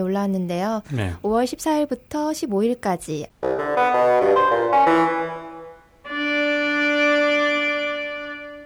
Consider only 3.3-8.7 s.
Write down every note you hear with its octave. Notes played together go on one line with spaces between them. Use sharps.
C2
D3
B3
B2
G2
C5
A#2
C#4
E3
D4 D5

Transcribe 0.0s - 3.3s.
올라왔는데요. 네. 5월 14일부터 15일까지